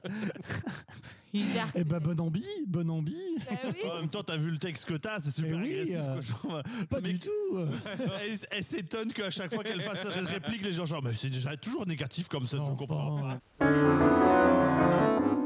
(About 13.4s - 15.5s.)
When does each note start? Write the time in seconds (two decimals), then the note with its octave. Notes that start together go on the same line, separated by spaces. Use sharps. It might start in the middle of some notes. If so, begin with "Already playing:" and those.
13.61 D3 C#4 D#4
13.80 F2
14.00 B3 D4 E4
14.19 F#3 F#4
14.30 F4
14.39 F2 E4 F#4
14.58 D3
14.73 E4
14.78 F3 D#4 F4
14.97 A3 B3 C#4
15.17 G#2 C4 D4